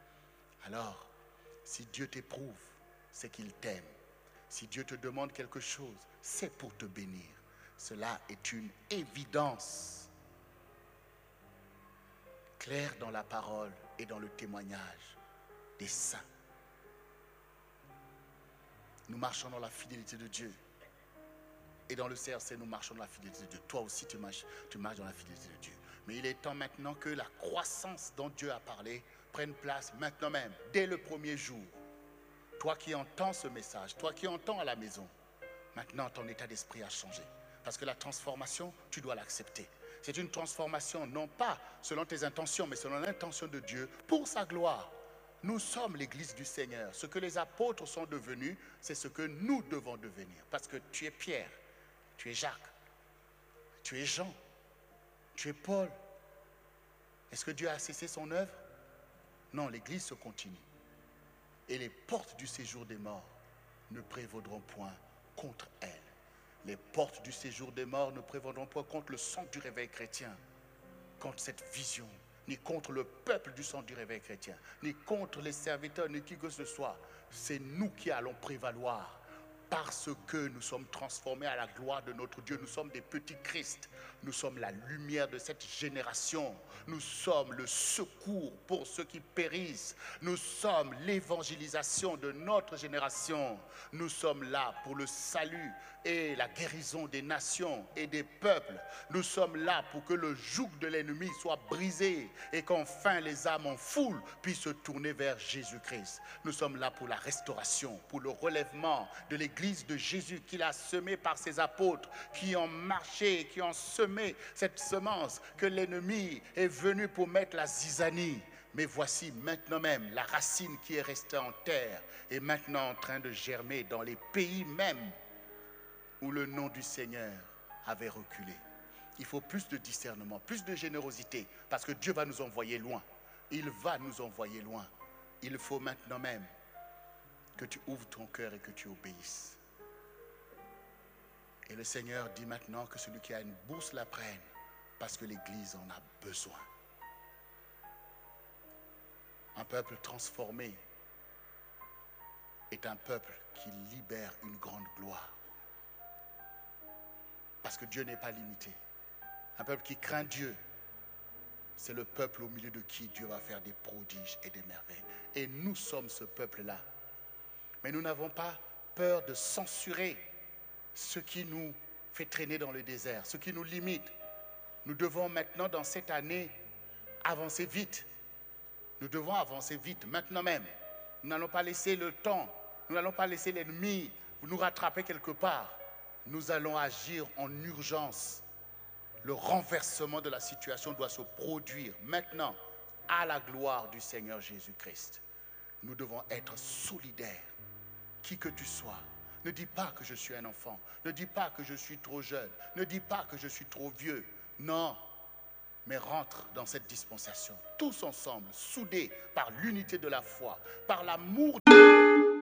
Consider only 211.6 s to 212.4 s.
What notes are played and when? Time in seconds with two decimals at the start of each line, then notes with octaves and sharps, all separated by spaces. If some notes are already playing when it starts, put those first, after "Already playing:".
211.67 D4 G#4